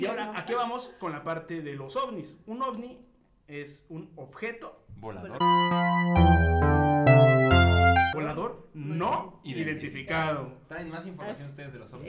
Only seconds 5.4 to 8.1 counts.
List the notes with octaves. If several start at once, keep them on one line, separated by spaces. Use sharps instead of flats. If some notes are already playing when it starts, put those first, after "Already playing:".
Already playing: F3 B5
F3
E2 G5
D3
C3 E5
F2 F5
G5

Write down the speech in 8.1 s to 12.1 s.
volador no identificado. ¿Traen más información ustedes de los ovnis?